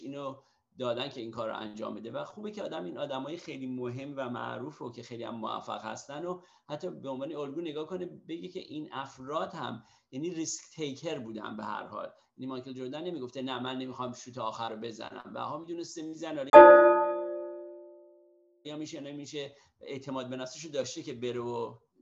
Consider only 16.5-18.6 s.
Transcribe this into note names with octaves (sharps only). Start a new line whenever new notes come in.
F4 C5 D5 A5 D#6